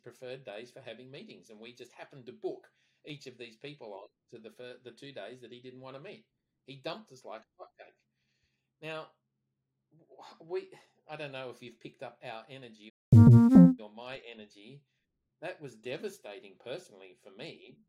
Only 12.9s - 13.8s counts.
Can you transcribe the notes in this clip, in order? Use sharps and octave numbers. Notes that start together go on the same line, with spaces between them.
G#2 A#3
A#2 A#3
C4
F3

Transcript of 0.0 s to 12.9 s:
preferred days for having meetings and we just happened to book each of these people on to the fir- the two days that he didn't want to meet he dumped us like a hotcake now we I don't know if you've picked up our energy